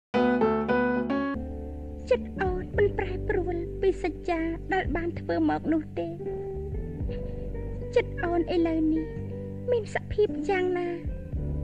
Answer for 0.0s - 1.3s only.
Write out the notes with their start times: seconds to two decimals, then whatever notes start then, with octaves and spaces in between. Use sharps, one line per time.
0.14 D2 B3 B4
0.41 D2 A3 A4
0.68 D2 B3 B4
0.96 D2
1.10 C#4 C#5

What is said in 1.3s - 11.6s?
ចិត្តអូនមិនប្រែប្រួលពីសច្ចាដែលបានធ្វើមកនោះទេចិត្តអូនឥឡូវនេះមានសភាពយ៉ាងណា